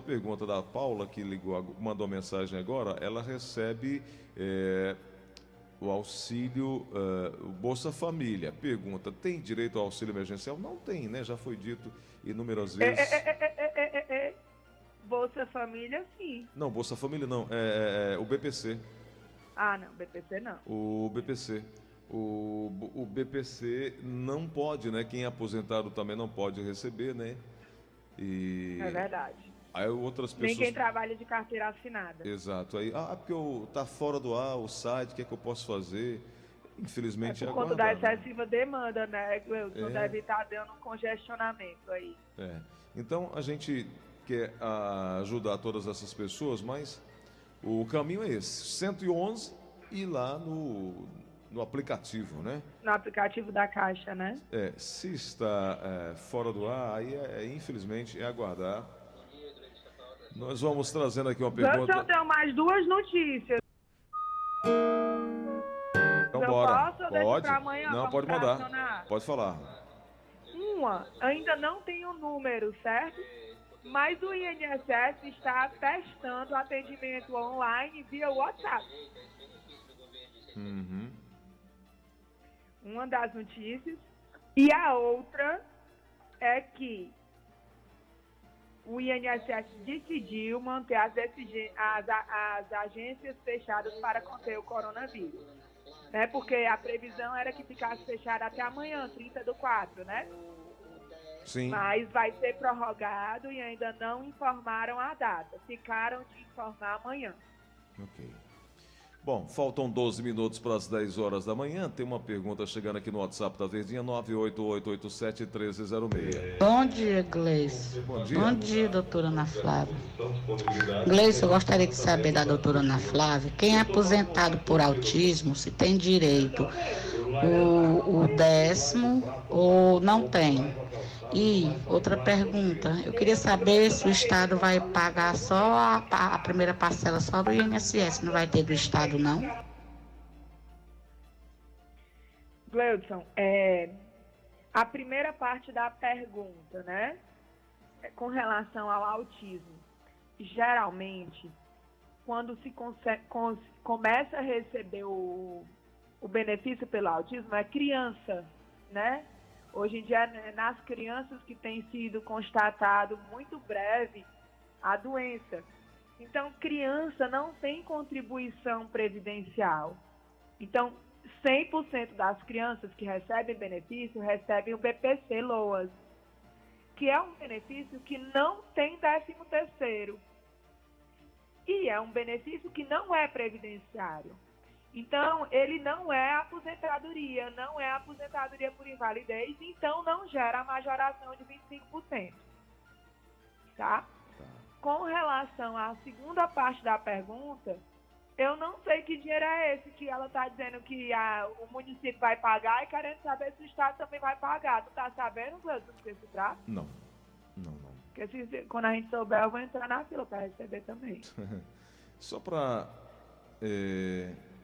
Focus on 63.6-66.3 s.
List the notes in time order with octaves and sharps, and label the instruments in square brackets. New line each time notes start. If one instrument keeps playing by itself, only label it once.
[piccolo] D#6
[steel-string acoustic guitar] G#3 A#3 D#4 [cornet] E5
[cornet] C#5
[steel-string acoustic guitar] D3 D#3 G3 [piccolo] G6